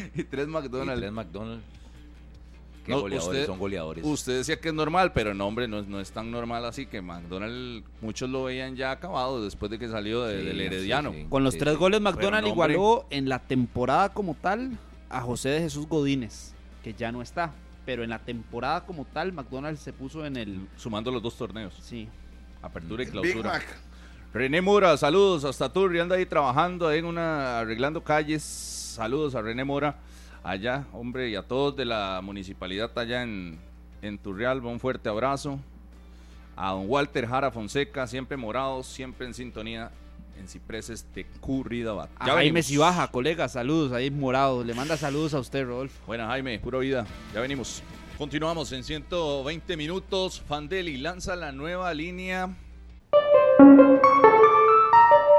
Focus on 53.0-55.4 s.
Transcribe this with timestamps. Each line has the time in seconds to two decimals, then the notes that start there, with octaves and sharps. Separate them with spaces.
53.13 D5
53.34 C5
53.59 C#4
53.79 C5
54.04 C#6
54.24 A4
54.43 D6
54.68 E6
54.93 A#5
55.11 D5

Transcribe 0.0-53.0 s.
Y tres y McDonald's. tres McDonald's. Qué No, goleadores, usted- son goleadores. Usted decía que es normal, pero no, hombre, no, es- no es tan normal así que McDonald's, muchos lo veían ya acabado después de que salió de- Sí, del sí, Herediano. sí. Con los tres goles, McDonald no, igualó en la temporada como tal a José de Jesús Godínez, que ya no está. Pero en la temporada como tal, McDonald se puso en el. Sumando los dos torneos, Sí. apertura y Big clausura. Mac. René Mora, saludos hasta Turri, anda ahí trabajando ahí en una, arreglando calles. Saludos a René Mora, allá, hombre, y a todos de la municipalidad allá en, en Turrialba, un fuerte abrazo. A don Walter Jara Fonseca, siempre morados, siempre en sintonía en Cipreses de Curridabat. Jaime Cibaja, colega, saludos, ahí morado. Le manda saludos a usted, Rodolfo. Buena Jaime, pura vida. Ya venimos. Continuamos en 120 minutos. Fandeli lanza la nueva línea